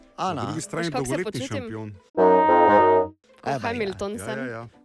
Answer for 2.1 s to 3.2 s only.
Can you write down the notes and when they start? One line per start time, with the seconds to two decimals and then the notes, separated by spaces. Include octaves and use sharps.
2.17 F#2 D#4
2.48 F2
2.67 G#2
2.78 F#2